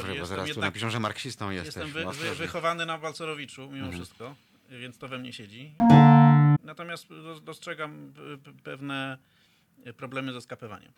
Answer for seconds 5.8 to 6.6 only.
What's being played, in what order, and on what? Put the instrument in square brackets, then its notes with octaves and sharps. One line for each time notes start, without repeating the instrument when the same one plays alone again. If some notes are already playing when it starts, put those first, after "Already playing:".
Already playing: [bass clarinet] A#3
[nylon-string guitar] D3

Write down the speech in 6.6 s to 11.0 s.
Natomiast do- dostrzegam pewne problemy ze skapywaniem.